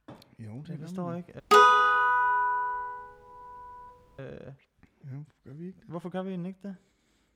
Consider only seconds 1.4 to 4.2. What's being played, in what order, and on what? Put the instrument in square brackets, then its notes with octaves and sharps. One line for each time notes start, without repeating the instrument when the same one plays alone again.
[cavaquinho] G#4 B4